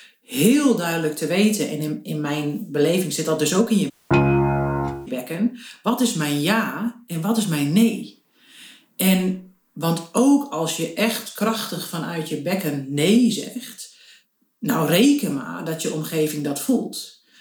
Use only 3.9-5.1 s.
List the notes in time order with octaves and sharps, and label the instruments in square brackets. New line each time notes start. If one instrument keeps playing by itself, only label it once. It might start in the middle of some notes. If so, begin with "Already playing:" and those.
[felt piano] C#2 F4 D#7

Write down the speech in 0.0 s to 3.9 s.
heel duidelijk te weten, en in, in mijn beleving zit dat dus ook in je